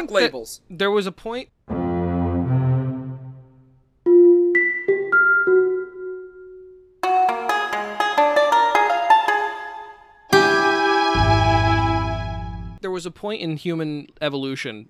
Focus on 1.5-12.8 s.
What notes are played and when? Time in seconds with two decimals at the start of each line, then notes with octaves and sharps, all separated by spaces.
1.68 F2
2.44 C3
4.06 F4
4.55 B6
4.88 G4
5.12 F6
5.47 F#4
7.03 F#4
7.29 A#3
7.49 G#4
7.73 G#3
8.00 G#4
8.18 D4
8.36 D5
8.52 A#4
8.75 G#4
8.90 F5
9.10 A5
9.28 G#4
10.33 E4 G4 G#5
11.15 G#1 F2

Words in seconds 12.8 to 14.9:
There was a point in human evolution,